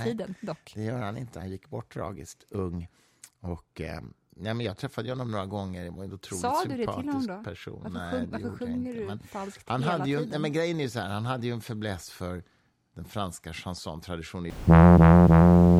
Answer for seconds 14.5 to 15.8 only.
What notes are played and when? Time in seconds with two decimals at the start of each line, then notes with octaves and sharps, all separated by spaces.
14.68 E2
14.83 F2
14.97 E2
15.12 F2
15.27 E2
15.42 F2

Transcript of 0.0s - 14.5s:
tiden, dock. Det gör han inte. Han gick bort tragiskt ung. Och, eh, nej, men jag träffade honom några gånger. Det var en otroligt Sa du det till honom då? person. Varför, nej, sjung, det varför sjunger du falskt han hela hade ju, tiden? nej, men grejen är så här, han hade ju en fäbless för den franska chansontraditionen.